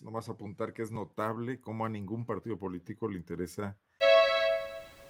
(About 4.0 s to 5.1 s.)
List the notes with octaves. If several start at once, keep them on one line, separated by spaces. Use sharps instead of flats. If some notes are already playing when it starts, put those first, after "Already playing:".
Already playing: C#5 E5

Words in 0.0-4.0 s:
Nomás apuntar que es notable cómo a ningún partido político le interesa